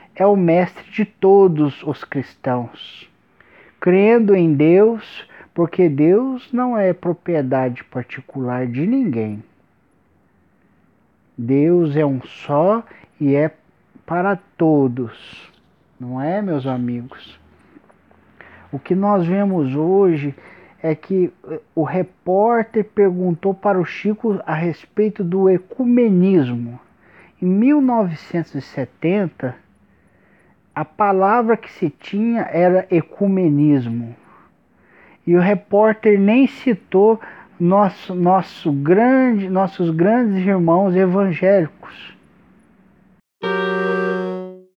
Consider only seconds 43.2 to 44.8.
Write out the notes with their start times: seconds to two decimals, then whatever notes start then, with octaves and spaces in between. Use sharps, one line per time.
43.43 F#3 G4 A#4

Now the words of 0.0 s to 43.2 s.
é o mestre de todos os cristãos, crendo em Deus porque Deus não é propriedade particular de ninguém. Deus é um só e é para todos, não é, meus amigos? O que nós vemos hoje é que o repórter perguntou para o Chico a respeito do ecumenismo. Em 1970, a palavra que se tinha era ecumenismo e o repórter nem citou nosso, nosso grande, nossos grandes irmãos evangélicos.